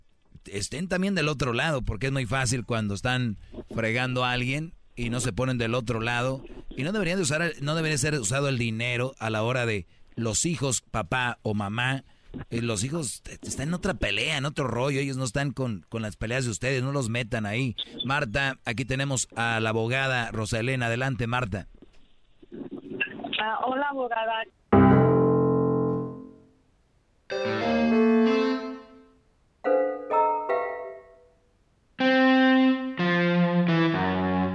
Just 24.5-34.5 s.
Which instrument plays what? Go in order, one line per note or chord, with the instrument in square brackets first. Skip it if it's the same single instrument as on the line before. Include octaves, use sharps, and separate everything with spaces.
[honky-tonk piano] C2
F1
[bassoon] G3 [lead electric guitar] C5
[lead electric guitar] A2
[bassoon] D#2 [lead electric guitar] A#3 F5
[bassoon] A3
[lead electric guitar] C4
[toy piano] D4 A4 B4 C5 F5 F#5
A4 D#5 G5 A#5 E6
G4 B4 E5 F5 G5
[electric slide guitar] C4
F3
E3
F#2